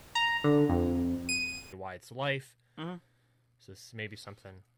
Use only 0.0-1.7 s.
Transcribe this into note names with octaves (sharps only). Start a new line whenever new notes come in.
A#5
D3
F2
D#7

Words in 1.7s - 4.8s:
Wyatt's life. Mhm. So this may be something.